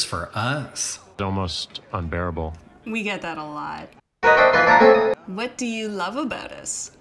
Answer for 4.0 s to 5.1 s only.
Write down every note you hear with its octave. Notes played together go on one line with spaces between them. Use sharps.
F#4 A#4 B4 C#5 D#5
D4 C5 D#5 E5 G5 C#6
E3 F4 B4 C6
D4 E4 F4 A5 A#5
A3 C4 C#4 E5
D#6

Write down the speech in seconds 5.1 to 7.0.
What do you love about us?